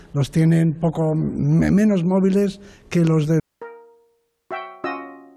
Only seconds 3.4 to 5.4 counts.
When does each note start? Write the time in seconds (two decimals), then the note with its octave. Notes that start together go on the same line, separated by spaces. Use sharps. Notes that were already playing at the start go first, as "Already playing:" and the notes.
3.62 A#4
4.51 F#4 E5 G5
4.84 C#4 F4 F#4 D#5 E6